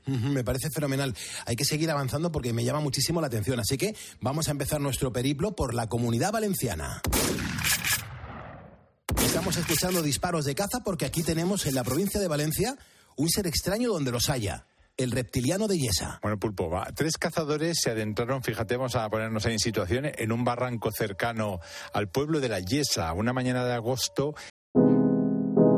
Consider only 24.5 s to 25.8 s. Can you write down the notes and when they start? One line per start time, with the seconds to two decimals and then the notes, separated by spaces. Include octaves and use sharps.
24.75 C3 E3 G#3 B3 D#4
25.56 C3 E3 G#3 B3 D#4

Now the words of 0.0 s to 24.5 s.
Me parece fenomenal. Hay que seguir avanzando porque me llama muchísimo la atención. Así que vamos a empezar nuestro periplo por la comunidad valenciana. Estamos escuchando disparos de caza porque aquí tenemos en la provincia de Valencia un ser extraño donde los haya. El reptiliano de Yesa. Bueno, Pulpo, va. Tres cazadores se adentraron, fíjate, vamos a ponernos en situaciones, en un barranco cercano al pueblo de La Yesa, una mañana de agosto